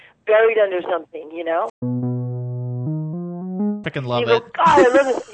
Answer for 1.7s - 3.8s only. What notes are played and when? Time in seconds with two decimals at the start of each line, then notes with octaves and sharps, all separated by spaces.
1.82 B2
2.02 B2
2.86 D#3
3.13 F3
3.41 F#3
3.59 G#3